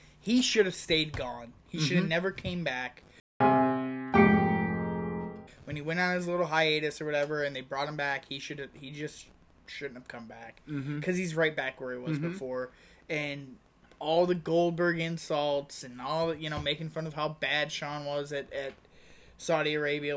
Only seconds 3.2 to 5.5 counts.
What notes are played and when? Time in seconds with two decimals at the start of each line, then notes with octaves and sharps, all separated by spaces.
3.40 C3 G#5
4.14 F1 G#2 G4 G5 C#7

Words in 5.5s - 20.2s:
when he went on his little hiatus or whatever, and they brought him back. He should have he just shouldn't have come back because Mm-hmm. he's right back where he was before, and all the Goldberg insults and all you know making fun of how bad Shawn was at at Saudi Arabia.